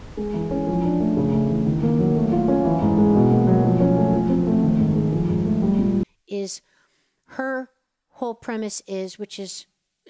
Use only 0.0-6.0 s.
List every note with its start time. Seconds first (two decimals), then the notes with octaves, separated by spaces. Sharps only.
0.17 G#3
0.34 E3
0.51 C#4
0.67 F3
0.84 D4
1.00 A3
1.17 C#3
1.33 A3
1.50 E3
1.66 D#3
1.83 A#3
1.99 F#3
2.15 A3
2.32 F4
2.48 C#4
2.65 E3
2.82 G#2
2.98 G#3
3.15 B2
3.31 A#3
3.47 F#3
3.64 F3
3.80 C#4
3.97 A3
4.13 F3
4.29 C4
4.47 A3
4.63 D#3
4.79 G#2
4.96 G#3
5.12 F3
5.29 G#2
5.45 A3
5.62 G3
5.78 A#2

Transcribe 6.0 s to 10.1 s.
Is her whole premise is, which is